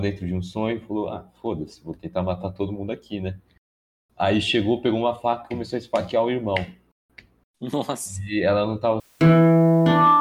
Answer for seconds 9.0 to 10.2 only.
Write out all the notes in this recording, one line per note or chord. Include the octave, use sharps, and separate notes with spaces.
E3
D4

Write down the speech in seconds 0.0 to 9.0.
dentro de um sonho e falou: Ah, foda-se, vou tentar matar todo mundo aqui, né? Aí chegou, pegou uma faca e começou a esfaquear o irmão. Nossa. E ela não estava